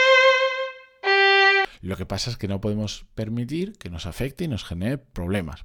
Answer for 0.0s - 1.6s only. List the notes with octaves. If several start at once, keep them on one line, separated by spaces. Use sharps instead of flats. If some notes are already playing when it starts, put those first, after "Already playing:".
Already playing: C5
G4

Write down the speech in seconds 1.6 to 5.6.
Lo que pasa es que no podemos permitir que nos afecte y nos genere problemas.